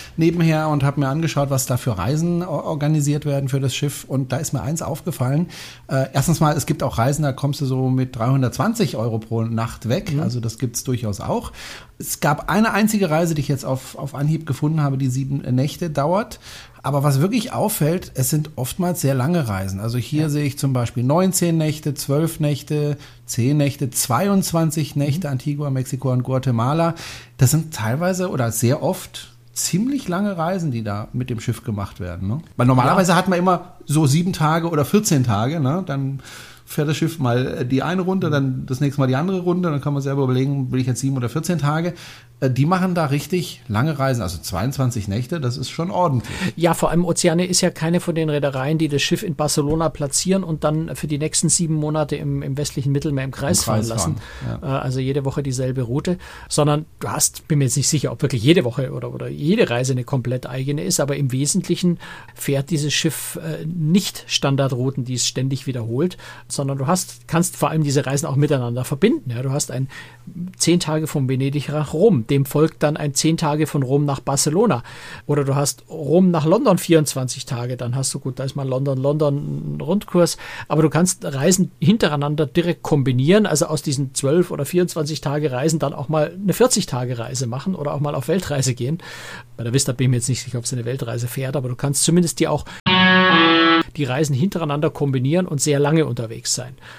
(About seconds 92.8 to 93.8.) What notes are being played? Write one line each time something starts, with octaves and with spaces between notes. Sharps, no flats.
F#3
E3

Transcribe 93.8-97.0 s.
die Reisen hintereinander kombinieren und sehr lange unterwegs sein